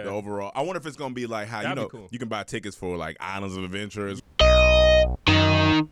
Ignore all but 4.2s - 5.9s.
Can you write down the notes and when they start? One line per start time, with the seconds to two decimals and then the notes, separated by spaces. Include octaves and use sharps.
4.41 B1 D#5
5.28 F#2 D#3 D#4